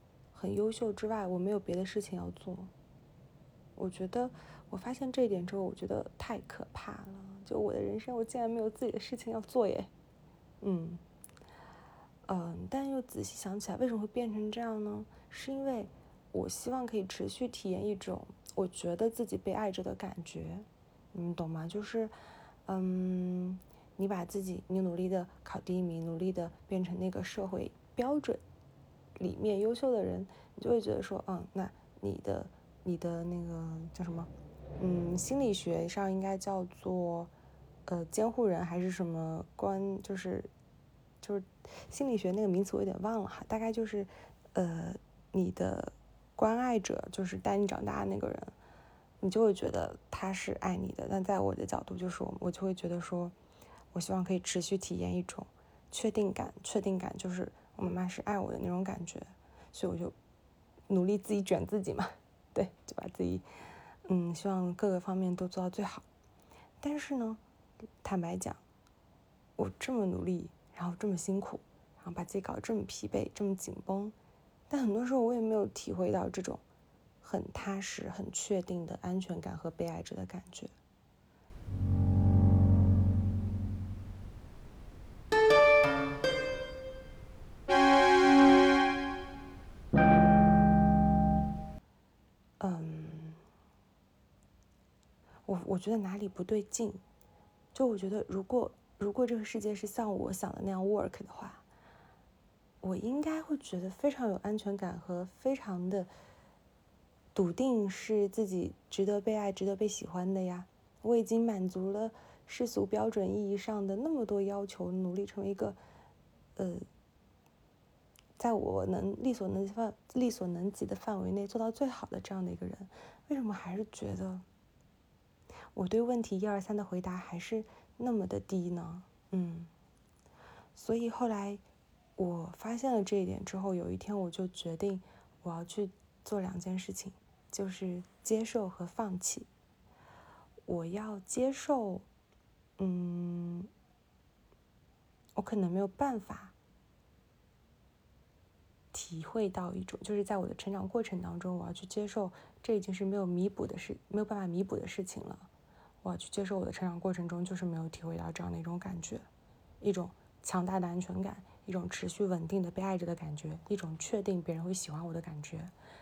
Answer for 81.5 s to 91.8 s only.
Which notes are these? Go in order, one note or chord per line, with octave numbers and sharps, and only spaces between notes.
F#1 G#2
A4
D5
C#3
C5
C#4 F#4 G5 G#5 C6
C#2 E3 D#5 G5